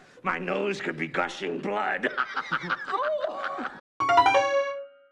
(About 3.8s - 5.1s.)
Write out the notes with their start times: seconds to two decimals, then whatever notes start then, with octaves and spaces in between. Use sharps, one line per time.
4.00 C#6
4.09 F5
4.17 B5
4.26 G5
4.34 C#5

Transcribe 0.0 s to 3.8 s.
My nose could be gushing blood.